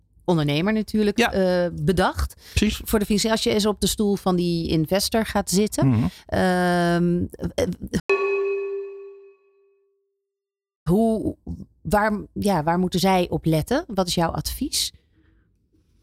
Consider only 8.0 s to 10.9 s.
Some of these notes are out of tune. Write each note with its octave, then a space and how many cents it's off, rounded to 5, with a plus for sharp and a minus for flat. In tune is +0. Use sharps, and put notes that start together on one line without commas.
G4 +15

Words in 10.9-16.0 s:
hoe, waar, ja, waar moeten zij op letten? Wat is jouw advies?